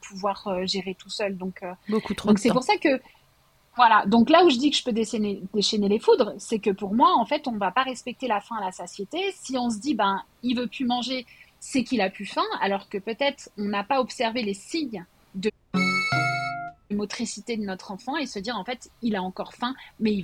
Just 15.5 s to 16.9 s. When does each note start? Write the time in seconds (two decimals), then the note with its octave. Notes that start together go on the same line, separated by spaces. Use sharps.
15.74 C#3 F#3 E6 C#7
16.12 C3 D#3 F5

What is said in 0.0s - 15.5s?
pouvoir gérer tout seul. Donc, beaucoup trop. Donc c'est pour ça que voilà, donc là où je dis que je peux déchaîner, déchaîner les foudres, c'est que pour moi, en fait, on ne va pas respecter la faim à la satiété. Si on se dit, ben, il veut plus manger, c'est qu'il a plus faim, alors que peut-être on n'a pas observé les signes de